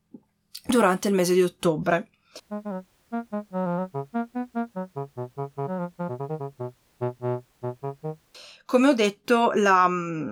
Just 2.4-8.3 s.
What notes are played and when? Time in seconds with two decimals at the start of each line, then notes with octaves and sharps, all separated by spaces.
2.51 G#3
2.65 G#3
2.71 F#3
3.12 A#3
3.32 G#3
3.53 F#3
3.66 F3
3.78 F#3
3.94 C#3
4.14 A#3
4.35 B3
4.55 A#3
4.76 F#3
4.96 C#3
5.17 B2
5.37 C#3
5.58 C#3
5.68 F#3
5.78 F3
5.99 F3
6.09 B2
6.19 C#3
6.29 D#3
6.40 C#3
6.60 B2
7.01 B2
7.22 B2
7.63 B2
7.83 C#3
8.04 D#3